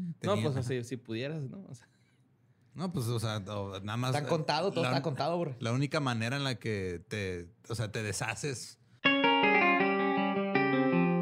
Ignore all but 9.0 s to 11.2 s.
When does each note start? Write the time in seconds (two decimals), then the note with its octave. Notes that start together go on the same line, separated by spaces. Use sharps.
9.05 C#4 C#5
9.24 C#4 A#4
9.43 G3 G#4
9.55 G4
9.61 C#4 F4
9.80 G3 G4
9.99 C#4
10.17 G3
10.36 G3
10.55 C#3 G4
10.73 C4
10.92 F3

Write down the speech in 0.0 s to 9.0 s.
No, pues así, si pudieras, ¿no? O sea, No, pues, o sea, nada más. Está contado, todo la- está contado, güey. La única manera en la que te, o sea, te deshaces